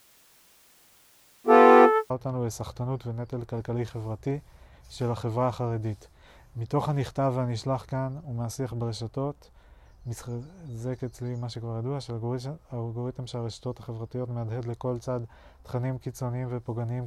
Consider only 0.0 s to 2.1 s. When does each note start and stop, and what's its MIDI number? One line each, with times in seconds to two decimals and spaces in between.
1.47 1.85 59
1.47 1.85 65
1.47 1.85 67
1.47 1.98 69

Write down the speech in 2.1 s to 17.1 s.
אותנו לסחטנות ונטל כלכלי-חברתי של החברה החרדית. מתוך הנכתב והנשלח כאן ומהשיח ברשתות, מתחזק אצלי מה שכבר ידוע, שהאלגוריתם של הרשתות החברתיות מהדהד לכל צד תכנים קיצוניים ופוגעניים